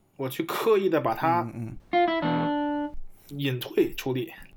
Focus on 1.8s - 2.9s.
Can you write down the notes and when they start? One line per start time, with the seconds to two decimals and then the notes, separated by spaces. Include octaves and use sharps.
1.93 F4
2.08 E4
2.22 E2 B2 D4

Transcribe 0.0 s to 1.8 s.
我去刻意的把它